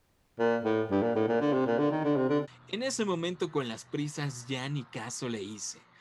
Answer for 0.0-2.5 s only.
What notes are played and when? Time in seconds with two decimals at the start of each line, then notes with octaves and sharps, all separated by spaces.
0.39 A#2
0.65 A2
0.91 G2
1.02 A#2
1.15 A2
1.28 A#2
1.41 D3
1.53 C3
1.66 A#2
1.78 D3
1.91 D#3
2.04 D3
2.17 C3
2.29 D3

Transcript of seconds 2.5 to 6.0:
En ese momento con las prisas ya ni caso le hice.